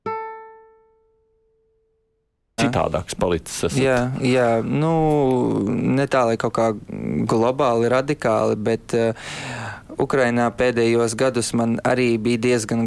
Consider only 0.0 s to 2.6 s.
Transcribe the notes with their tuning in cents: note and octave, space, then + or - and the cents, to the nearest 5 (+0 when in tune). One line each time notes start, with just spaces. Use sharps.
A4 +15